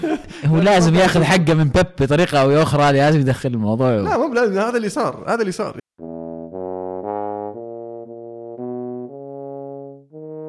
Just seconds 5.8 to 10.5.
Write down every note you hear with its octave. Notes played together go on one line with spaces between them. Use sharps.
E2
F#2
G#2
A#2
A#2
B2
C#3
D#3